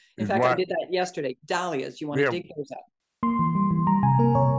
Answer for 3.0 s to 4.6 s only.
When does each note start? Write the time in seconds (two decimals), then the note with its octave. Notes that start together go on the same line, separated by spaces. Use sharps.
3.23 A#3 C6
3.39 E3
3.55 G3
3.71 E3
3.87 G3 A#5
4.03 C3 G#5
4.19 A#3 A#4
4.35 C3 C#5